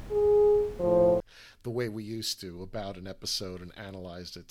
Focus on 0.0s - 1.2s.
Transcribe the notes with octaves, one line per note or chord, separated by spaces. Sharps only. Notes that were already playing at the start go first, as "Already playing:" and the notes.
G#4
A2 F3 C5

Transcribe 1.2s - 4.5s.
the way we used to about an episode and analyzed it.